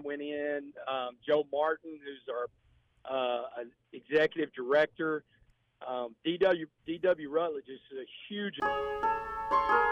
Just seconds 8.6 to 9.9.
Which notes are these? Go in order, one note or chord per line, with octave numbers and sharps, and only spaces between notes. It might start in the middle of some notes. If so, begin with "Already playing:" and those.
G#4 C#5
A4
C#5 C6 C#6
G#4 A#4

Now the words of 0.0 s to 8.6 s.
went in. Um, Joe Martin, who's our uh, executive director. Um, DW DW Rutledge is a huge